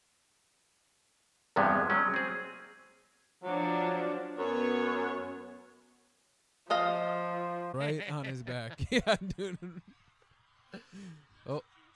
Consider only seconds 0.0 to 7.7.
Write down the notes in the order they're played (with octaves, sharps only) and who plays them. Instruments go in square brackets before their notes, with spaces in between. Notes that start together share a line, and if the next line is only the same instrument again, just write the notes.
[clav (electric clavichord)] E2 G2 C3 F3 G#3 B3
F#3 G#3 C#4
C4 G#4
[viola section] F3 D4 [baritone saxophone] F#3
[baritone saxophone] F#2 [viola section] B3 C#5
[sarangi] F3 [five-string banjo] A4 D#5 F5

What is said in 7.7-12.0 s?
right on his back. yeah, dude. Oh,